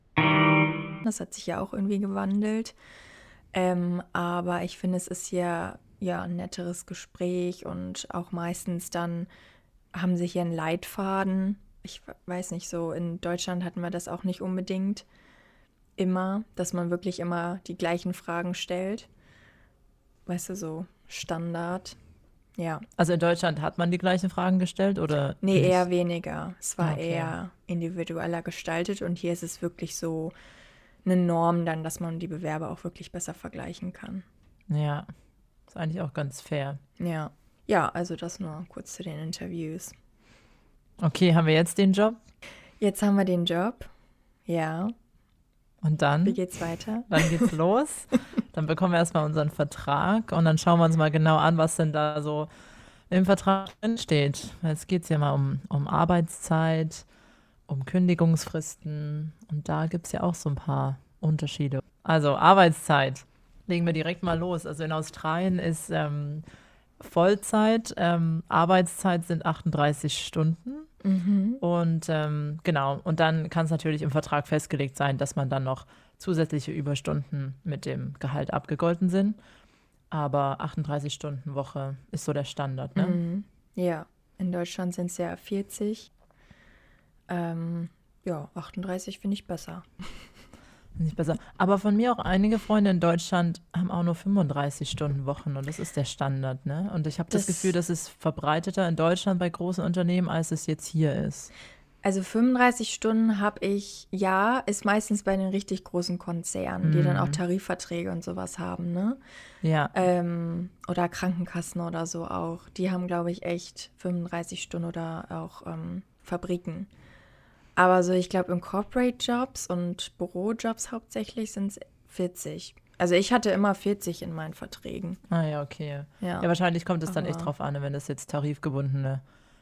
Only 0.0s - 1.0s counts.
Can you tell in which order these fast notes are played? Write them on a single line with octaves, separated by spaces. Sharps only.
D#3 E3 G3